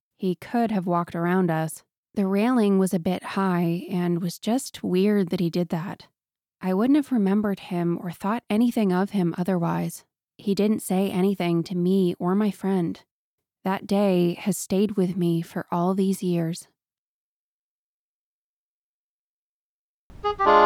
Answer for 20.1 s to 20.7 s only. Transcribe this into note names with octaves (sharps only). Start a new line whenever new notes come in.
G#4
G4
G#3 D4 F4 G#4